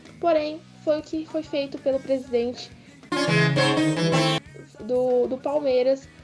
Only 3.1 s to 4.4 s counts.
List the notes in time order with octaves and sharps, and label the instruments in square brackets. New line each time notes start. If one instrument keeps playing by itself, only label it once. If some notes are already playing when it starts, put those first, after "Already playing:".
[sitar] C#4 F4 [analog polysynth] D4
[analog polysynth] C#3 [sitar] E3 G#3
[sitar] G#2 C5 C#5
[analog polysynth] D3 D#3 [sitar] D#4
[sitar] E3 [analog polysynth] G3 B4
[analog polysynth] D#3 [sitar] A3 C4 E4